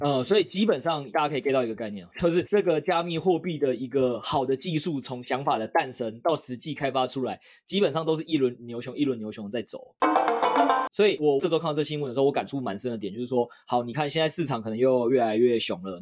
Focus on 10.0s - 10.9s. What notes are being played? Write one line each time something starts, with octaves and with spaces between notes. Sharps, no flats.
D3 D#4 C5
F3 E5 G5
A#3
F3 A3 B4
C#4 D4 F5
C4